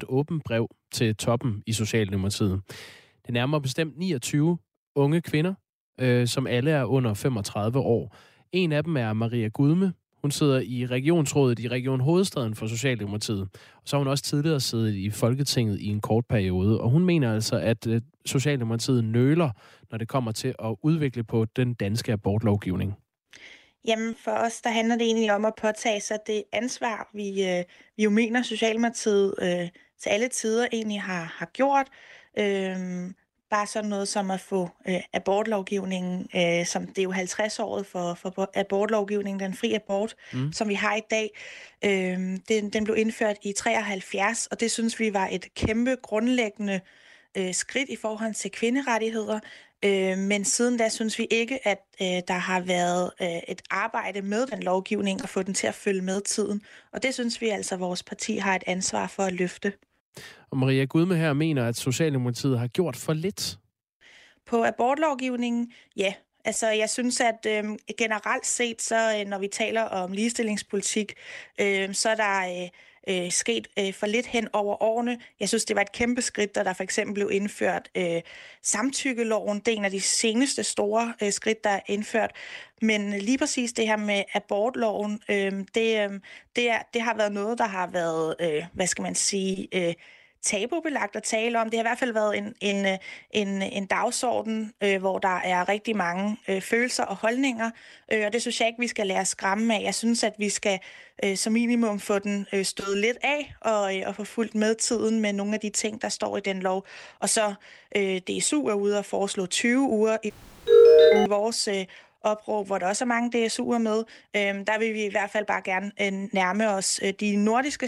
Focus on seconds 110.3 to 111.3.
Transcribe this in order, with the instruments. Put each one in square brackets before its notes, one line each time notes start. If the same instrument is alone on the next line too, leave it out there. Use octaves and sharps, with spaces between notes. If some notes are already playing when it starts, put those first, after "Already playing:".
[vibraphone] G#4 [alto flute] A#4
[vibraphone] D#5
G4 A4
G#3 F#5